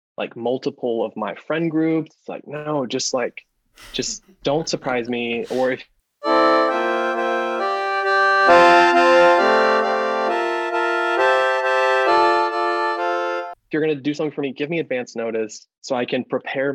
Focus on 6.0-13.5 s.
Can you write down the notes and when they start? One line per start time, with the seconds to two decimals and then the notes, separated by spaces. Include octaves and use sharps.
6.23 C4 E4 A4 D5
6.68 A#3 F4 C5 E5 G5
7.13 A#3 F4 C5 E5 G5
7.59 G4 D5 G5
8.03 G4 D5 G5
8.47 C4 F4 C5 F5 A5
8.93 C4 F4 C5 F5 A5
9.38 A3 C4 G4 D5 F5
9.82 A3 C4 G4 D5 F5
10.27 F4 A#4 E5 A5
10.71 F4 A#4 E5 A5
11.17 G4 C5 E5 A5
11.61 G4 C5 E5 A5
12.06 F4 A4 D5 A5
12.51 F4 A4 D5 A5
12.95 F4 A4 C5 F5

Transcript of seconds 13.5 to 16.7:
you're going to do something for me give me advance notice so i can prepare